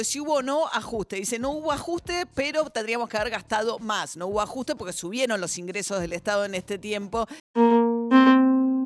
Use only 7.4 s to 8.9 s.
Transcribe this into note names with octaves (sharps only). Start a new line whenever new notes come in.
A#3
C4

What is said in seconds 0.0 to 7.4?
si hubo o no ajuste. Dice, no hubo ajuste, pero tendríamos que haber gastado más. No hubo ajuste porque subieron los ingresos del Estado en este tiempo,